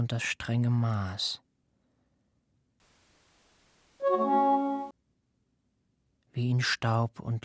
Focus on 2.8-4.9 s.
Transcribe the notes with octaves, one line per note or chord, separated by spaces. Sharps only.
C#5
F#4
A3
C#4